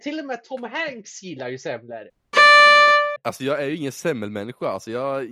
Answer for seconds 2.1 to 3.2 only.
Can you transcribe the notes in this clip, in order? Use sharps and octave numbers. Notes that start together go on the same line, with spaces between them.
D5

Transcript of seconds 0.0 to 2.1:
Till och med Tom Hanks gillar ju semlor.